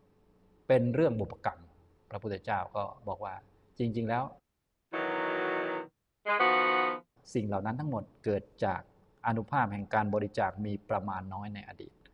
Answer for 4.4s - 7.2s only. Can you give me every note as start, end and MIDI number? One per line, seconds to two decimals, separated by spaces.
4.92 5.79 47
4.92 5.79 51
4.92 5.79 52
4.92 5.79 54
6.26 6.34 56
6.39 6.91 51
6.39 6.91 53
6.39 6.91 59
6.39 6.91 66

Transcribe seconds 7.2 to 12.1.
สิ่งเหล่านั้นทั้งหมดเกิดจากอนุภาพแห่งการบริจาคมีประมาณน้อยในอดีต